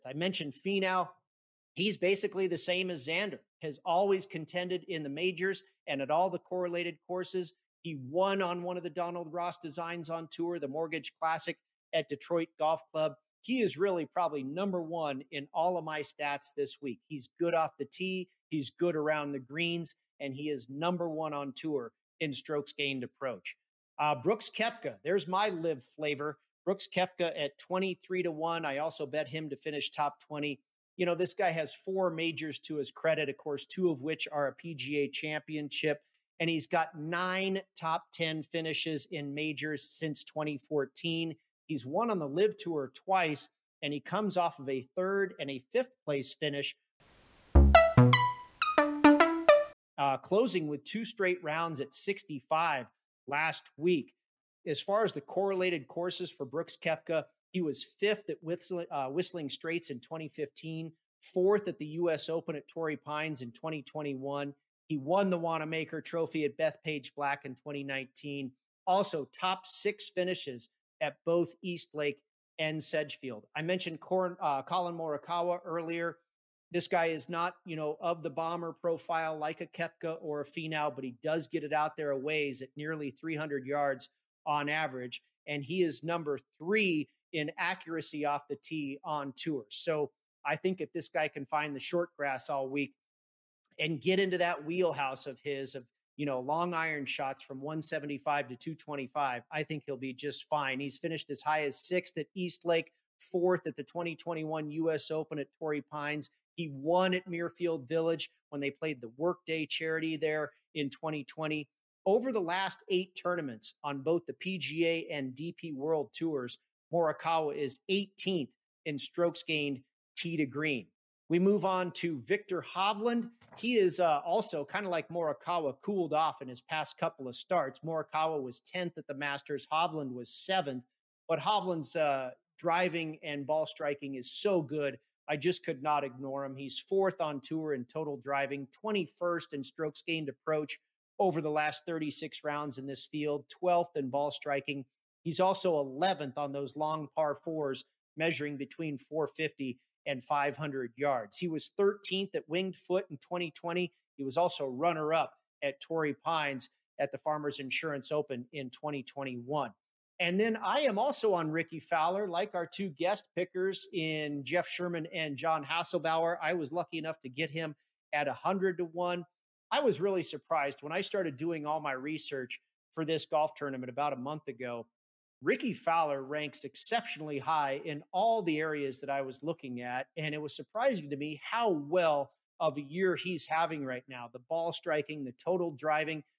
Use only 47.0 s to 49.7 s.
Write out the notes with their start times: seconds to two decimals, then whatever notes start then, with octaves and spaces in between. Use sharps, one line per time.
47.55 C#2
47.75 E5
47.98 B2
48.13 B5
48.62 D#6
48.78 D4
49.04 D4
49.20 E4
49.49 D5